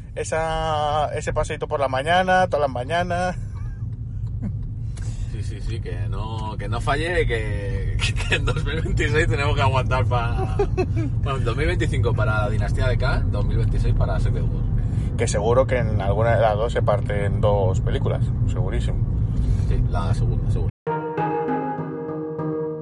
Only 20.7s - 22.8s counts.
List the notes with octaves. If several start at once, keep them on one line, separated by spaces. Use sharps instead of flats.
D#3 A#4
D#3 G#4
C4 G#4
D#3
D#3
D#3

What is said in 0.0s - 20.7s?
Esa, ese paseito por la mañana, todas las mañanas. Sí, que no, que no falle, que, que en 2026 tenemos que aguantar para... Bueno, 2025 para la dinastía de K, 2026 para Secret Wars. Que seguro que en alguna de las dos se parten dos películas. Segurísimo. Sí, la segunda,